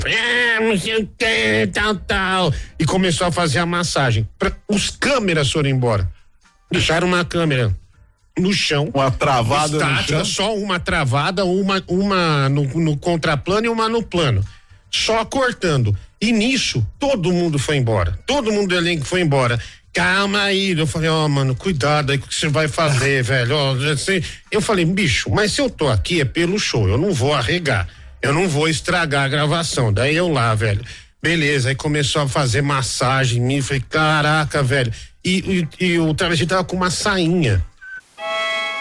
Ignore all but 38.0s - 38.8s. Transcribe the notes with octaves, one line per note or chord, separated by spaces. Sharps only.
E5 G#5 C#6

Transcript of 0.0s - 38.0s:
Ah, tal, tal. E começou a fazer a massagem. Os câmeras foram embora. Deixaram uma câmera no chão. Uma travada no estática, chão. Só uma travada, uma, uma no, no contraplano e uma no plano. Só cortando. E nisso, todo mundo foi embora. Todo mundo do elenco foi embora. Calma aí. Eu falei, ó, mano, cuidado aí com o que você vai fazer, velho. Assim, eu falei, bicho, mas se eu tô aqui é pelo show, eu não vou arregar. Eu não vou estragar a gravação. Daí eu lá, velho. Beleza, aí começou a fazer massagem em mim. Falei, caraca, velho. E, e, e o travesti tava com uma sainha.